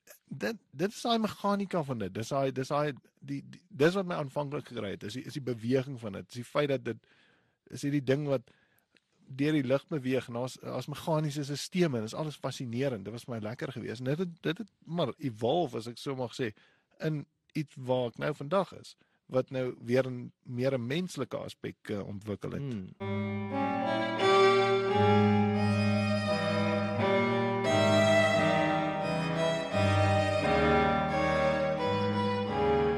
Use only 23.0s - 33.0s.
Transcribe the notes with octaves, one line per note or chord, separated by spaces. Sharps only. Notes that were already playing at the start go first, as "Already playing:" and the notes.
Already playing: G#2 G3
A#2 G3 C#4
E4
A#2 G3 G4
G#2 G3 G#4
G#2 G3 D#5
G#2 E3 G3
A#2 G3
G#2 D#3 G3 E5
E2 D#3 G3
E2 C#3 E3 G3 D#5
E5
G2 D#3 G3 D#5
D#2 C#3 G3
D#2 D#3 G3 C#5
G#2 E3 G3 B4
B4
D#2 C#3 G3 G#4